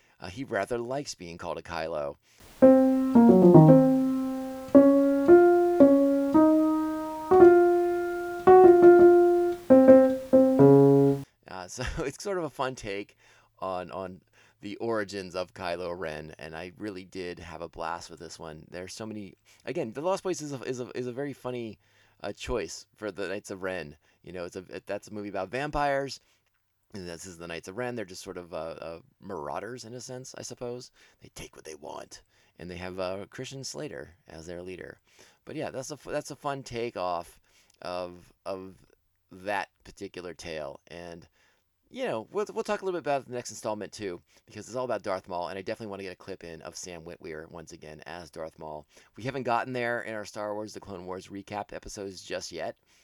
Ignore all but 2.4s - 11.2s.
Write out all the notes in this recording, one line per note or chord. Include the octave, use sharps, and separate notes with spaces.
C4
A#3
F#3
F3
D#3
C4
C#4
F4
C#4
D#4
F#4
F4
F#4
F4
F4
F4
C4
C4
C4
C#3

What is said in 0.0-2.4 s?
uh, he rather likes being called a Kylo.